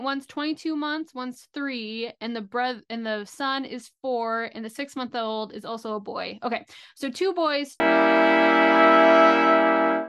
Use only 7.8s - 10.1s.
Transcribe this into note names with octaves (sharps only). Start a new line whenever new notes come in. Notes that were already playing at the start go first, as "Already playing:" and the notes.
Already playing: G3 A#3 C#4 E4
E5